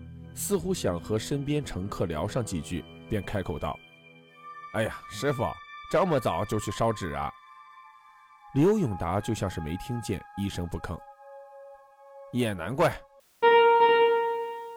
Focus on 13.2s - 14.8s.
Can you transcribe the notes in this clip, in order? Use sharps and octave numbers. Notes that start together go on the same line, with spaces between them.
A#4
A#4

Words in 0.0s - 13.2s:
似乎想和身边乘客聊上几句，便开口道：“哎呀，师傅，这么早就去烧纸啊？”刘永达就像是没听见，一声不吭。也难怪，